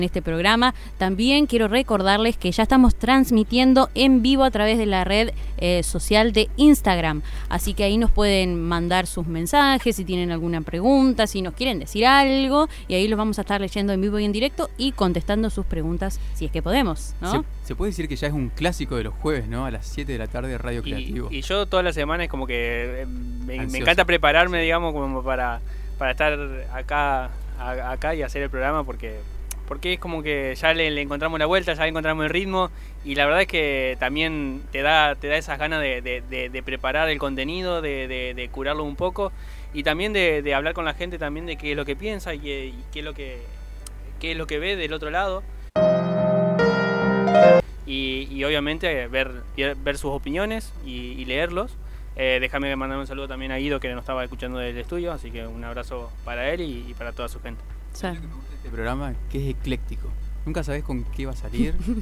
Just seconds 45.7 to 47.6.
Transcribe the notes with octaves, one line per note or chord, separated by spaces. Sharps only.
C2 C3 F3 D#5
C2 C3 F3
C2 C3 G3 A#4
C2 C3 G3
F5
D#5
A#2 F3 C5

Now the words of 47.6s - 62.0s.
y, obviamente ver, ver sus opiniones y, leerlos. Eh, déjame mandar un saludo también a Guido que nos estaba escuchando del estudio, así que un abrazo para él y, para toda su gente. Este programa que es ecléctico. Nunca sabes con qué va a salir.